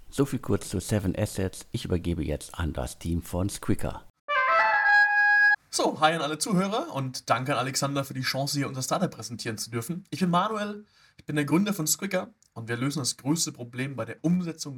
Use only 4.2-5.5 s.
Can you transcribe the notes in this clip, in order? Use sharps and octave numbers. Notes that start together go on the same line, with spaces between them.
D5
C5
E5
A5
G#5
G#5